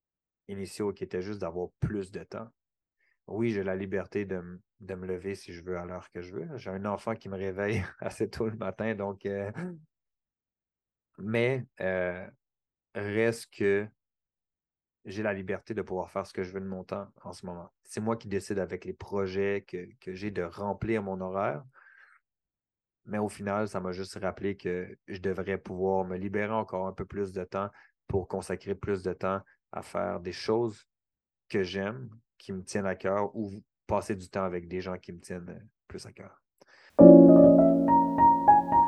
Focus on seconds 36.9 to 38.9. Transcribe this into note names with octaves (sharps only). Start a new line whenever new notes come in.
F3 A#3 C#4 E4 D5
D#5
D5
D#5
E5
A#5
A#5
G#5
A#5